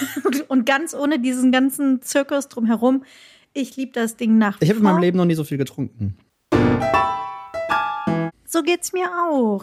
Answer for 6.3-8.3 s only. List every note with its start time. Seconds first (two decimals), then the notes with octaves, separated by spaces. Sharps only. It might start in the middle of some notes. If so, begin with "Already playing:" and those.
6.52 G#1 F2 B2 A#3 D4 F4
6.80 E5 G5
6.94 G5 B5 C#6 E6 A6 E7
7.54 E5
7.69 G#5 A5 D6 F6 G#6
8.07 E3